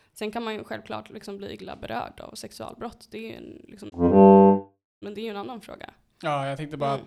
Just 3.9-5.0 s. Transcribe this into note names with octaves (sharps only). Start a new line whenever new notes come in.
F2
G2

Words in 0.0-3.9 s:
Sen kan man ju självklart liksom bli illa berörd av sexualbrott, det är en, liksom,